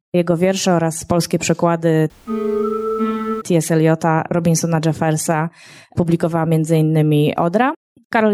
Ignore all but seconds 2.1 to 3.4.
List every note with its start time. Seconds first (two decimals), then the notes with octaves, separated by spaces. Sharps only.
2.28 A3 G#4
2.64 A4
2.98 A3 A4